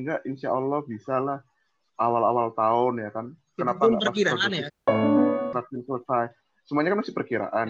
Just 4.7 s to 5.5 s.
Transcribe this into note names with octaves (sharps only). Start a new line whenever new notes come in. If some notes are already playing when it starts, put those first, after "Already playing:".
A2 C#5
D4
B3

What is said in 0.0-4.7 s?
nggak insya Allah bisa lah awal-awal tahun ya kan kenapa nggak pas produksi ya?